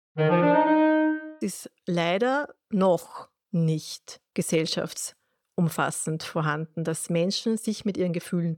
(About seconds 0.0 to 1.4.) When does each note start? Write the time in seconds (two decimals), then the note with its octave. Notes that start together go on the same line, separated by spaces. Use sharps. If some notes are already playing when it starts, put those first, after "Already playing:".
0.18 D#3
0.29 F3
0.41 D4
0.53 D#4
0.65 D#4